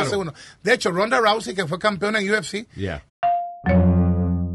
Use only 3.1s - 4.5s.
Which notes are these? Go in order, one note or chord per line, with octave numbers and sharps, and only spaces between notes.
F5
F2 F#3 C#5